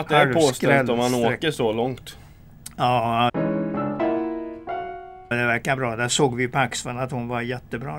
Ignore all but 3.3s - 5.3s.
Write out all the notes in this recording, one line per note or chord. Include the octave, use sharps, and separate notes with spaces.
E3 G#3 C#4 D#4 C#5
C#2 D4 E6
A#3 E4 F4 D#5 E5 F#5
F#4 F5 F#5